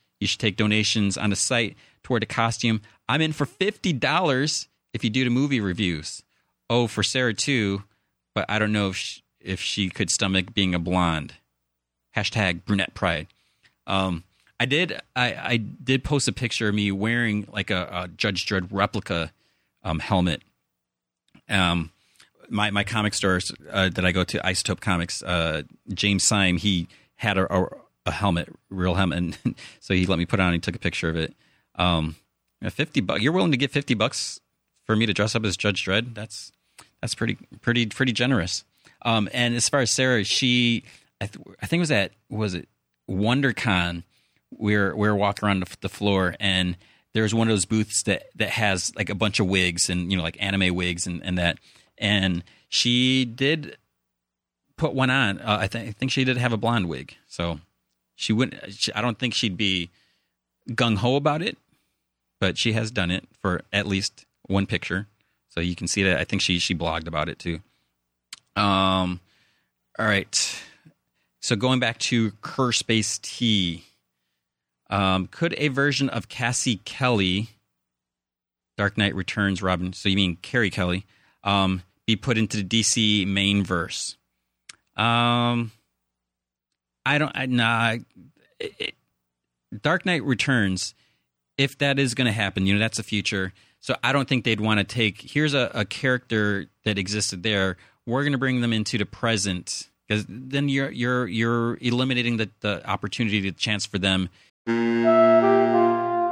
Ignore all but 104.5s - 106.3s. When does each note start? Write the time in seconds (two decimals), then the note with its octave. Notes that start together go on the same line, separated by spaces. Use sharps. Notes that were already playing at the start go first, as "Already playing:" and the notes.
104.68 A#2
105.06 E5
105.42 G4
105.74 F4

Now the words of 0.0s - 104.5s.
You should take donations on the site toward a costume. I'm in for fifty dollars if you do the movie reviews. Oh, for Sarah too, but I don't know if she, if she could stomach being a blonde. Hashtag brunette pride. Um, I did. I, I did post a picture of me wearing like a, a Judge Dredd replica um, helmet. Um, my my comic stores uh, that I go to, Isotope Comics, uh, James Sime, he had a, a, a helmet, real helmet, and so he let me put it on. He took a picture of it. Um, fifty bucks. You're willing to give fifty bucks for me to dress up as Judge Dredd? That's that's pretty pretty pretty generous. Um, and as far as Sarah, she I, th- I think it was at was it WonderCon. We were we were walking around the, the floor and there's one of those booths that that has like a bunch of wigs and you know like anime wigs and, and that and she did put one on. Uh, I, th- I think she did have a blonde wig, so she wouldn't. She, I don't think she'd be gung ho about it, but she has done it for at least one picture, so you can see that. I think she she blogged about it too. Um, all right. So going back to Kerr Space T, um, could a version of Cassie Kelly, Dark Knight Returns Robin, so you mean Carrie Kelly, um, be put into the DC main verse? Um, I don't. I, nah. It, it, Dark Knight Returns, if that is going to happen, you know that's the future. So I don't think they'd want to take. Here's a, a character that existed there. We're going to bring them into the present because then you're you're you're eliminating the, the opportunity, the chance for them